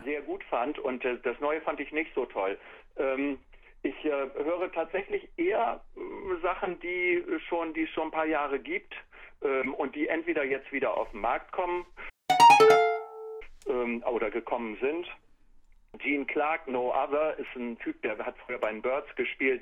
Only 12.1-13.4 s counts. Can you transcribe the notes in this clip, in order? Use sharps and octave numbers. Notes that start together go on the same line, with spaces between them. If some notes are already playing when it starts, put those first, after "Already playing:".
F#5
A#5
G#5
A4
F5